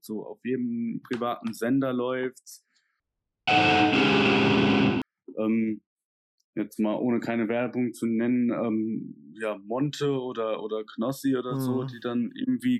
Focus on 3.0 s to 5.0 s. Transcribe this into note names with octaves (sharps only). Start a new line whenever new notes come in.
D#4 A4 C5 D#5 F#5
G#3 C4 C#4 F4 G4 G#4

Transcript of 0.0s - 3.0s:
so auf jedem privaten Sender läuft's.